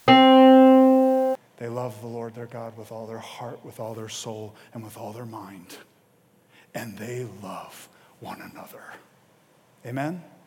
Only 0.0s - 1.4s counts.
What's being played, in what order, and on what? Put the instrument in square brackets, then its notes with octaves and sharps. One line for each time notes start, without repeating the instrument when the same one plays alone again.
[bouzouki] C4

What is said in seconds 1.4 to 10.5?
they love the Lord their God with all their heart, with all their soul, and with all their mind. And they love one another. Amen?